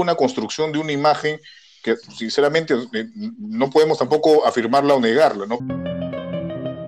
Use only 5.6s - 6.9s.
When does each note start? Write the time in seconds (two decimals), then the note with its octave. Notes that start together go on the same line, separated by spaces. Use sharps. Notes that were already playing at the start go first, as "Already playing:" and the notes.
Already playing: C3
5.69 F2 C#5
5.86 D5
5.91 C3
6.02 D#5
6.12 F2 C#5
6.18 C5
6.33 E3 D5
6.50 D#5
6.55 C3
6.66 D#5